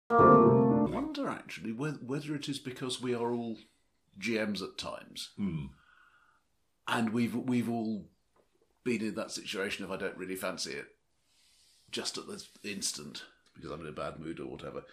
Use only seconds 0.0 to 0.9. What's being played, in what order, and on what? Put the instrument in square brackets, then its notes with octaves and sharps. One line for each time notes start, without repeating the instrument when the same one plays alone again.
[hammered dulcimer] A#3
[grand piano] D3 G3 C4 F4 [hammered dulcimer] A3
[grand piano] C3
D4